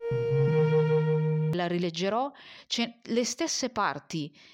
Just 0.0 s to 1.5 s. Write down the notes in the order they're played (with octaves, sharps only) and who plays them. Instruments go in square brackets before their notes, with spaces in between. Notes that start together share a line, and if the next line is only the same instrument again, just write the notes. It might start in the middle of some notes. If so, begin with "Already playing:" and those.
Already playing: [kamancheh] A#4
[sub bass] B2
C#3
D#3